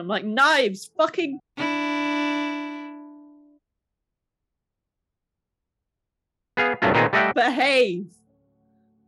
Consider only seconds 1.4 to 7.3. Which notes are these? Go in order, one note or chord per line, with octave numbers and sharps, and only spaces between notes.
D4 E4
B3 G#4 F5
C2 G2 C#3 F#3 A3 F4
A#2 D#3 B3 C4 D#4 G#4
G3 A3 D#5 E5 F#5 G5